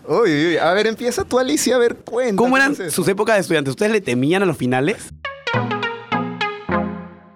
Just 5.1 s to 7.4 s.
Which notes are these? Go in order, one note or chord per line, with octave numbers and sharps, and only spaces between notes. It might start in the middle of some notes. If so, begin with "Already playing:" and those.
Already playing: D#2
C#5
A#4
A#2 G#3 B3 B4
G#4
A#4
A#2 F3 B3 G#4
G#4
F2 F3 G#3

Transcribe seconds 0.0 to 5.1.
Uy, uy, a ver, empieza tú, Alicia, a ver, cuenta. ¿Cómo eran sus épocas de estudiantes? ¿Ustedes le temían a los finales?